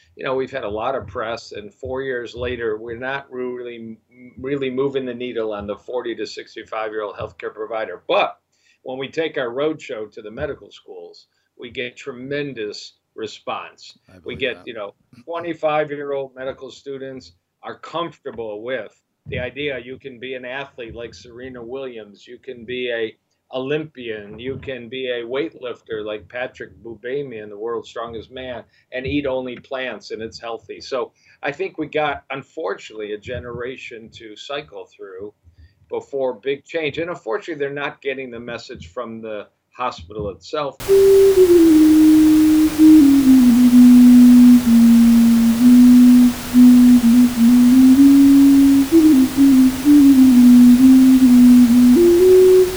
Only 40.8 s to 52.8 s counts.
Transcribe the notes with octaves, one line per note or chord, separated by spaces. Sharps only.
G4
F#4
F4
E4
D#4
D#4
C#4
C4
B3
A#3
B3
B3
A#3
B3
B3
A#3
B3
A#3
B3
C4
C#4
E4
D#4
C4
C#4
C4
D4
C#4
C4
B3
C4
C4
B3
A#3
B3
F4
F#4